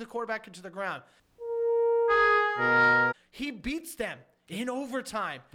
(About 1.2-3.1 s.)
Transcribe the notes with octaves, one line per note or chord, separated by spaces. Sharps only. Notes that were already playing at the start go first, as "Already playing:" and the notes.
A#4
G#4
B2 A#4